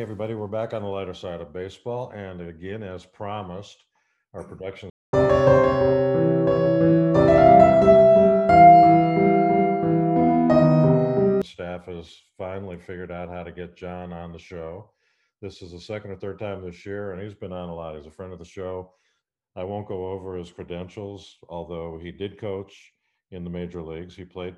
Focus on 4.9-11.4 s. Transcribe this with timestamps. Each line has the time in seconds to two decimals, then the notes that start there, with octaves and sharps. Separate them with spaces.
5.13 C3 D5
5.29 C#5
5.47 C3 C5
5.64 C#5
5.81 C3
6.14 E3
6.47 E3 C#5
6.81 E3
7.14 C3 D5
7.28 E5
7.37 F5
7.48 G3
7.60 E5
7.82 G3 E5
8.16 G3
8.49 E3 F5
8.83 E3
9.16 G3
9.49 G3
9.83 E3
10.16 B3
10.50 D#3 D#5
10.83 C3
11.17 G3